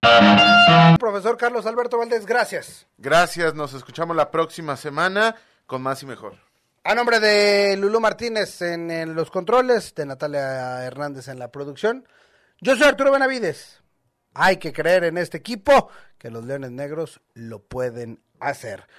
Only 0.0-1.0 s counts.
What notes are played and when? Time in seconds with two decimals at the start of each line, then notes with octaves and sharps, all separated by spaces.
0.04 D5 F5
0.20 G#2
0.38 F5
0.68 E3